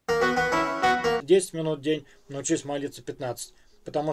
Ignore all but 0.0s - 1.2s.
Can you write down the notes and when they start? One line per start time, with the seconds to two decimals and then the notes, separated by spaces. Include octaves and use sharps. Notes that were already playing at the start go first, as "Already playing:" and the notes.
0.09 A#3
0.21 B3 F#4
0.37 B3
0.52 C#4 E4
0.83 B3 F#4
1.04 A#3